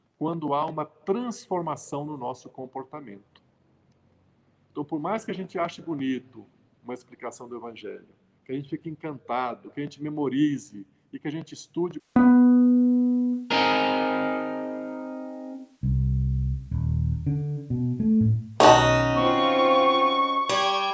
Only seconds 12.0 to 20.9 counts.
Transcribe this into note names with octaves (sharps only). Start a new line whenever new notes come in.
B3
C4 D#4 G#4 A#4
C2
D#1
D3
B2
A3
A2
B1 B2 D#3 C#4 D#4 F#4 A5
C4 F4 C#6
G3 G5 G#6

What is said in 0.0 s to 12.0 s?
quando há uma transformação no nosso comportamento. Então, por mais que a gente ache bonito uma explicação do Evangelho, que a gente fique encantado, que a gente memorize e que a gente estude e